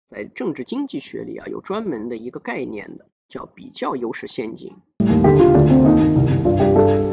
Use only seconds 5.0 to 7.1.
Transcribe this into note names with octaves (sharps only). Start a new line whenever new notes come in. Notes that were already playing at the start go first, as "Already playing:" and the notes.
Already playing: A2 G3
D#2
D3 G4
D3 F4
D2 D4
C3 C4
D#2 D#4
D#2
C2
C2
G2 F4
G2 G4
G2 A4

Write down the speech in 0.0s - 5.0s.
在政治经济学里啊，有专门的一个概念的，叫比较优势陷阱。